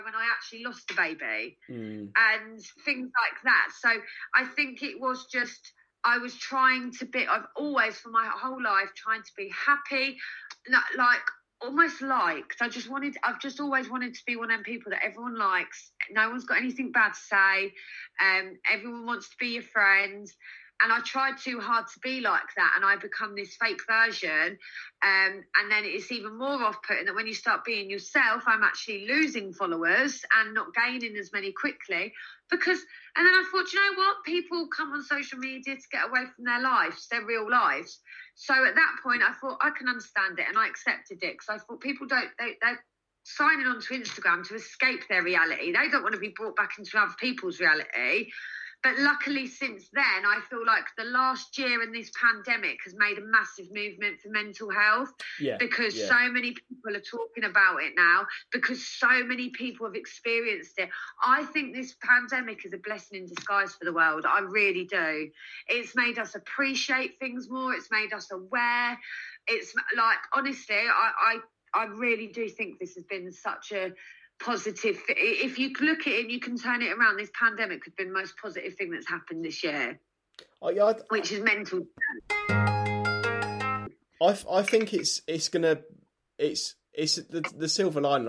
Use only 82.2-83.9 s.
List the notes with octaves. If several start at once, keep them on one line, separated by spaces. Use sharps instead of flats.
G#4
G#2 G#3 A#3
G#5
G#4
F5
A#3
G#5
C4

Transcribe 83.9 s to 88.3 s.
I, I think it's it's gonna it's it's the the silver lining.